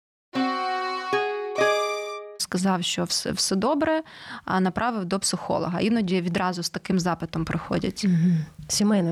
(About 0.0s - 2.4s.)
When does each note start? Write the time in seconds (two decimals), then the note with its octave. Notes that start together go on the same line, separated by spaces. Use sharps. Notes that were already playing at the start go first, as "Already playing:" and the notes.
0.35 C4 F#4
1.13 G#4
1.58 G#4 D#5 D6